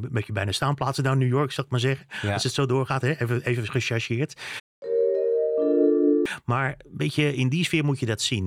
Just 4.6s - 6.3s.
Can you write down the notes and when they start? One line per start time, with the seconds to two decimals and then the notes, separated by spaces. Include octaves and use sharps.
4.82 G4 A#4 C#5
5.15 A#4 D#5
5.58 D4 F4 A4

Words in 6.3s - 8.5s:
Maar een beetje in die sfeer moet je dat zien.